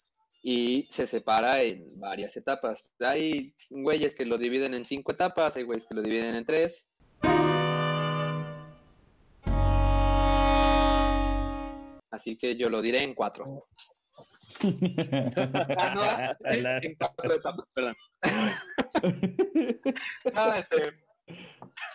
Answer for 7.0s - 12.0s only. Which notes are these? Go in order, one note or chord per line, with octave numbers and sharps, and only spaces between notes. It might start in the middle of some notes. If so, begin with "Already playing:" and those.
B2 D#3 G#3 B3 D#4 F4 F#4 D5
F#1 C#4 D#4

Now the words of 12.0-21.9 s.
así que yo lo diré en cuatro. Ah, no, en cuatro etapas, perdón. No, este,